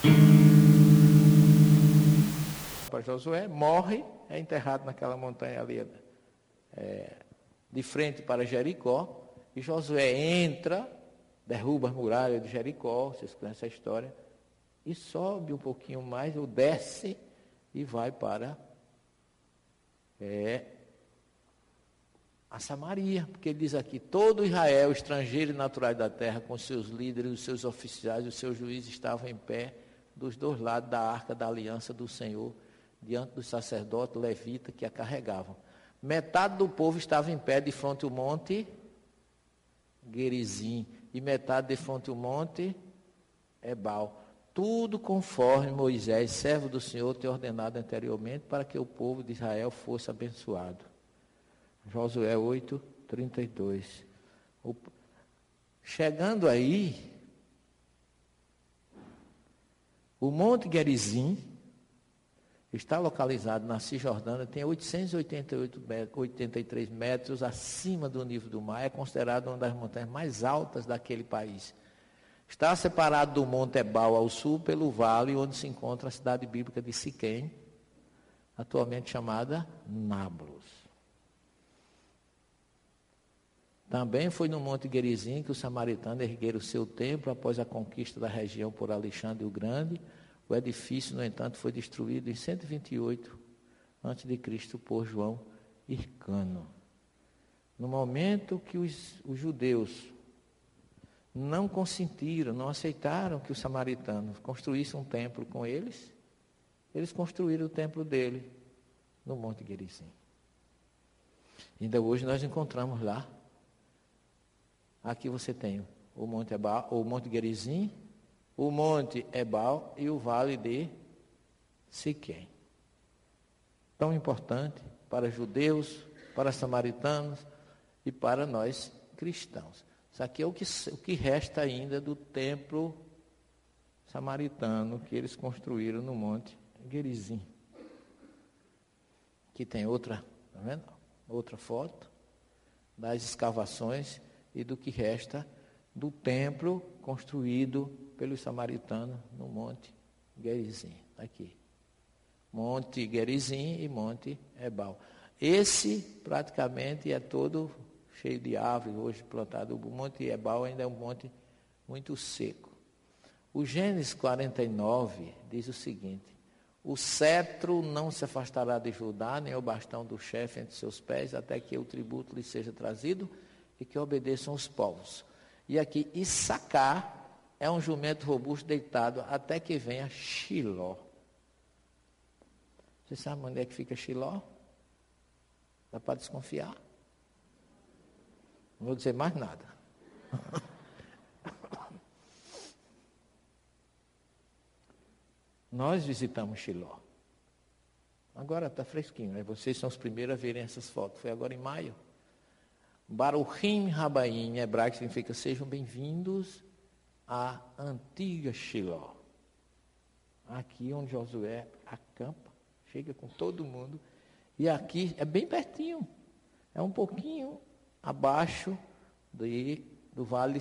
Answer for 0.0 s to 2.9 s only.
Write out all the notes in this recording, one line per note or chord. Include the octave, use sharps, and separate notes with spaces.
D3 D#3 G#3